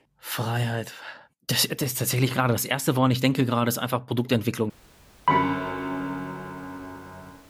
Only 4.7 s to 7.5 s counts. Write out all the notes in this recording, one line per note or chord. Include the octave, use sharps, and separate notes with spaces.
G1 F#2 B5 C#7